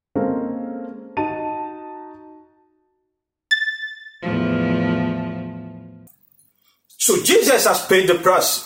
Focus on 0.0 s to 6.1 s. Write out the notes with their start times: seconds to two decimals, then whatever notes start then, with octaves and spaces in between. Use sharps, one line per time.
0.15 G#3 A#3 C4 C#4 A4 A#4
1.17 D#4 F#4 A5 D#7
3.51 A6
4.22 E2 A2 F3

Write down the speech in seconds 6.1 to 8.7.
So Jesus has paid the price